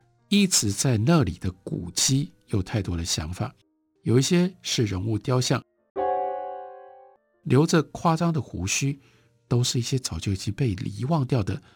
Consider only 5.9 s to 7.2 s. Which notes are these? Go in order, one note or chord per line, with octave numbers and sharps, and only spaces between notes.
G4 C5 C#5 F#5 G#5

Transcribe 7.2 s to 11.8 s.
留着夸张的胡须，都是一些早就已经被遗忘掉的